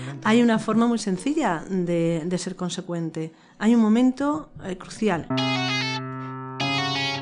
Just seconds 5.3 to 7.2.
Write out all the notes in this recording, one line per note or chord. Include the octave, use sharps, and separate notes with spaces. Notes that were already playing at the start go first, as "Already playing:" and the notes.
Already playing: C3
G#4
F#4
G#4
A4
C#3 G#4
F#4
C#4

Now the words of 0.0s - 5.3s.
hay una forma muy sencilla de, ser consecuente. Hay un momento eh, crucial.